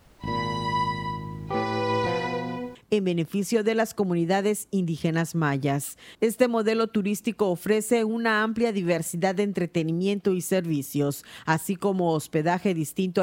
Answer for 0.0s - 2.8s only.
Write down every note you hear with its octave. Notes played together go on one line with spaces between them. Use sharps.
G#1 A#2 B5
A2 G4 B4
B2 F3 B3